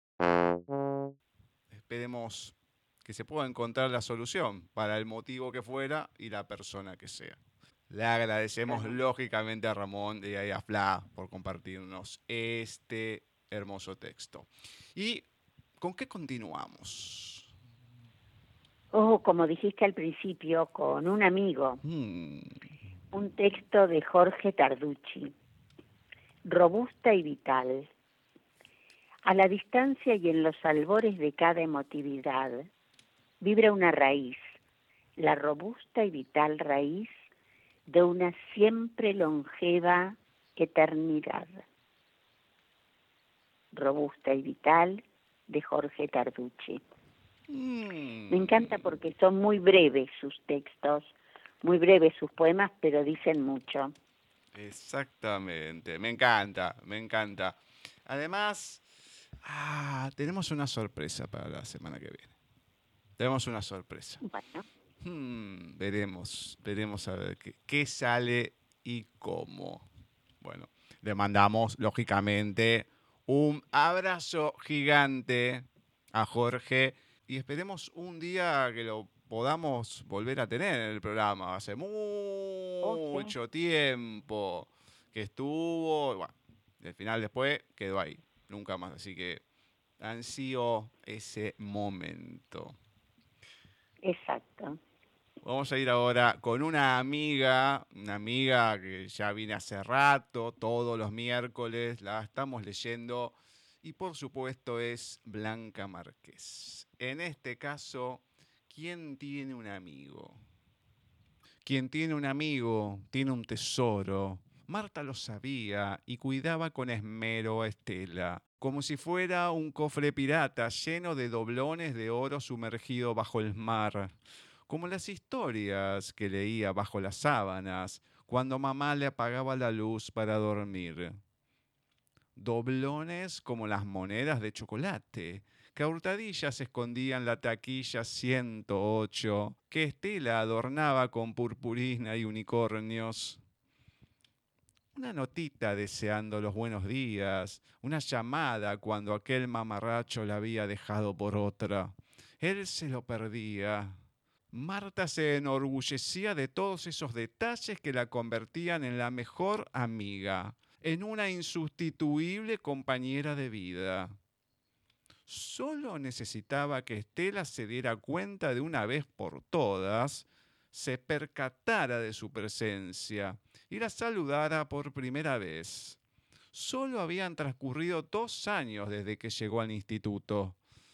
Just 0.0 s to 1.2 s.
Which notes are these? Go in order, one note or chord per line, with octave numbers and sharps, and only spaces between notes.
F2
C#3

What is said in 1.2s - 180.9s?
esperemos que se pueda encontrar la solución para el motivo que fuera y la persona que sea. Le agradecemos lógicamente a Ramón y a Fla por compartirnos este hermoso texto. ¿Y con qué continuamos? Oh, como dijiste al principio, con un amigo. Hmm. Un texto de Jorge Tarducci. Robusta y vital. A la distancia y en los albores de cada emotividad vibra una raíz, la robusta y vital raíz de una siempre longeva eternidad. Robusta y vital de Jorge Tarducci. Mm. Me encanta porque son muy breves sus textos, muy breves sus poemas, pero dicen mucho. Exactamente, me encanta, me encanta. Además, ah, tenemos una sorpresa para la semana que viene. Tenemos una sorpresa. Bueno, Hmm, veremos, veremos a ver qué, qué sale y cómo. Bueno, le mandamos, lógicamente, un abrazo gigante a Jorge y esperemos un día que lo podamos volver a tener en el programa. Hace mucho tiempo que estuvo, bueno, al final después quedó ahí, nunca más. Así que ansío ese momento. Exacto. Vamos a ir ahora con una amiga, una amiga que ya viene hace rato, todos los miércoles, la estamos leyendo y por supuesto es Blanca Márquez. En este caso, ¿quién tiene un amigo? Quien tiene un amigo tiene un tesoro. Marta lo sabía y cuidaba con esmero a Estela, como si fuera un cofre pirata lleno de doblones de oro sumergido bajo el mar como las historias que leía bajo las sábanas cuando mamá le apagaba la luz para dormir. Doblones como las monedas de chocolate, que a hurtadillas se escondía en la taquilla 108, que Estela adornaba con purpurina y unicornios. Una notita deseando los buenos días, una llamada cuando aquel mamarracho la había dejado por otra. Él se lo perdía. Marta se enorgullecía de todos esos detalles que la convertían en la mejor amiga, en una insustituible compañera de vida. Solo necesitaba que Estela se diera cuenta de una vez por todas, se percatara de su presencia y la saludara por primera vez. Solo habían transcurrido dos años desde que llegó al instituto.